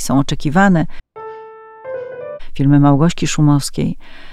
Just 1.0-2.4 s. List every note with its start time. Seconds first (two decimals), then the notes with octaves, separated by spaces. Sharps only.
1.16 A4
1.84 C5
1.94 B4
2.02 C5
2.12 B4
2.21 D5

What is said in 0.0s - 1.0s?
są oczekiwane.